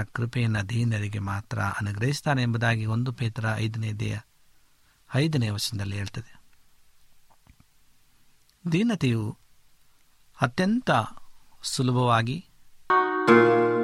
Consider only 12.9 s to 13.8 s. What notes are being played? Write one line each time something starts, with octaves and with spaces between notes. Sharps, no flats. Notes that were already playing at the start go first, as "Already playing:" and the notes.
Already playing: D#4 F#4
A#2 F4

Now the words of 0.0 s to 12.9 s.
ಕೃಪೆಯನ್ನು ದೀನರಿಗೆ ಮಾತ್ರ ಅನುಗ್ರಹಿಸ್ತಾನೆ ಎಂಬುದಾಗಿ ಒಂದು ಪೇತ್ರ ಐದನೇದೆಯ ಐದನೇ ವಚನದಲ್ಲಿ ಹೇಳ್ತದೆ. ದೀನತೆಯು ಅತ್ಯಂತ ಸುಲಭವಾಗಿ